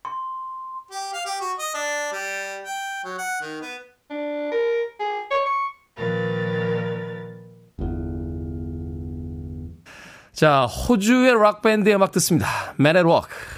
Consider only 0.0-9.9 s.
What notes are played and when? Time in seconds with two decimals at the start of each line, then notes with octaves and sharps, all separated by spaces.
0.05 C6
0.91 G4
1.13 F5
1.25 G4
1.40 F#4
1.59 D#5
1.75 D4
2.12 G3
2.62 G5
3.04 F#3
3.18 F#5
3.41 D#3
3.61 B3
4.10 D4
4.52 A#4
5.00 G#4
5.31 C#5
5.46 C#6
5.96 A#2 D#3 F3 A#4 B4 A6
7.79 G1 E2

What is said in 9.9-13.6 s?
자, 호주의 락밴드의 음악 듣습니다. Men at Work.